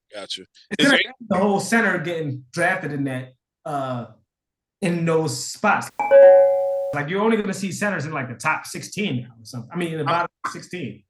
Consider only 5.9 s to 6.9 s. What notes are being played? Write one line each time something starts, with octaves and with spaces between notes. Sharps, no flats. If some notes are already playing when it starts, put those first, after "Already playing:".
G#5
C#5
F#5